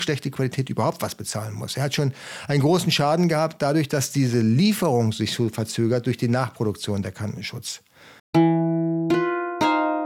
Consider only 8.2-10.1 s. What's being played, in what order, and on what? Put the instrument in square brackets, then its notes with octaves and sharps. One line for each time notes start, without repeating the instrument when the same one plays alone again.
[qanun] E3
F4 B4
D#4 C5 F5 G#5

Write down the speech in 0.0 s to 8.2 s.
schlechte Qualität überhaupt was bezahlen muss. Er hat schon einen großen Schaden gehabt, dadurch, dass diese Lieferung sich so verzögert durch die Nachproduktion der Kantenschutz.